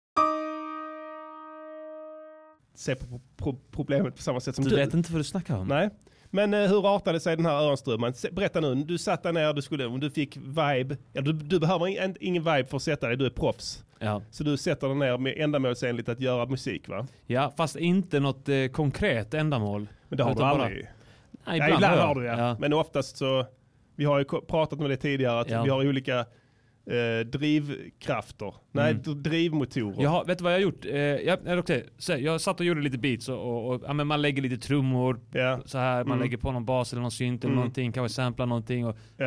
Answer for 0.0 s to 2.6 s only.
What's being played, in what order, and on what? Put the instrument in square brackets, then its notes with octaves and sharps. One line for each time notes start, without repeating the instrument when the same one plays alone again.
[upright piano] D#4 D6 D#6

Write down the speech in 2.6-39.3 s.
se på pro- problemet på samma sätt som Du du. vet inte vad du snackar om? Nej, Men eh, hur artade sig den här Örnströmman? Se- Berätta nu, du satt där ner, du skulle, du fick vibe. Ja, du, du behöver ing- ingen vibe för att sätta dig, du är proffs. Ja. Så du sätter dig ner med ändamålsenligt att göra musik va? ja, fast inte något eh, konkret ändamål. Men det har du Utan bara- aldrig. Nej, ja, ibland jag. har du ja. ja. Men oftast så, vi har ju pratat om det tidigare, att Ja. vi har olika eh, drivkrafter. Nej, Mm. drivmotorer. Jag har, vet du vad jag har gjort? Eh, ja, nej, okej. Så, jag satt och gjorde lite beats och, och, och ja, men man lägger lite trummor, Ja. så här, man Mm. lägger på någon bas eller någon synt eller Mm. någonting, kanske samplar någonting och Ja.